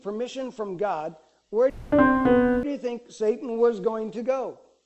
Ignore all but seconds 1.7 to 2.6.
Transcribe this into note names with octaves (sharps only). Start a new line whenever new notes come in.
D4
C4
B3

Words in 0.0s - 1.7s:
permission from God, where